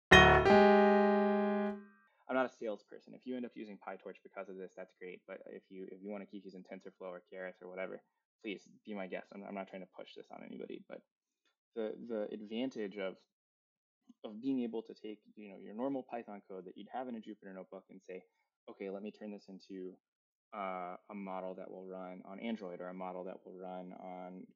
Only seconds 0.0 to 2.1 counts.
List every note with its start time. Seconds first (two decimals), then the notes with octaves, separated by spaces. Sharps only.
0.11 D1 F#3 F#4 A#6 D#7 G7
0.45 G#3 G4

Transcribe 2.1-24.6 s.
I'm not a salesperson. If you end up using PyTorch because of this, that's great. But if you if you want to keep using TensorFlow or Keras or whatever, please be my guest. I'm, I'm not trying to push this on anybody, but the the advantage of of being able to take you know your normal Python code that you'd have in a Jupyter notebook and say, okay, let me turn this into uh, a model that will run on Android or a model that will run on